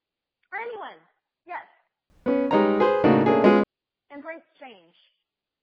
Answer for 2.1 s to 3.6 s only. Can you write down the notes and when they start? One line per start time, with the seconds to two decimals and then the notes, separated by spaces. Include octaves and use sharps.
2.26 B3 C#4
2.51 G3 G#3 D#4 B4 C#5 A#5
2.80 G#4 B4 C5
3.04 A2 C#3 A#3 D4 D#4 F#4
3.25 A3 A#3 C#4 D4 G#4 A4
3.44 G#3 B3 C#4 F4 G#4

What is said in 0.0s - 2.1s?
or anyone. Yes.